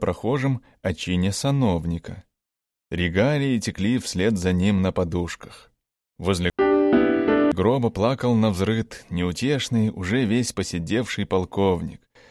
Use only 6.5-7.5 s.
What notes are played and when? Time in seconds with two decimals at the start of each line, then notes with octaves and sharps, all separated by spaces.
6.59 D4 G4
6.93 B3 E4
7.28 A3 D4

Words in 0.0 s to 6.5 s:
прохожим о чине сановника. Регалии текли вслед за ним на подушках. Возле